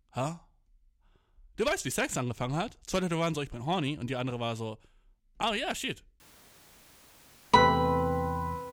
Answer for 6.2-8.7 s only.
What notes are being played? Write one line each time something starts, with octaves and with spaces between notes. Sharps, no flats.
E2 C3 A3 C4 B4 B5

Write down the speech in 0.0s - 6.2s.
Ha? Du weißt, wie Sex angefangen hat? Zwei Leute waren so, ich bin horny, und die andere war so, oh ja, shit,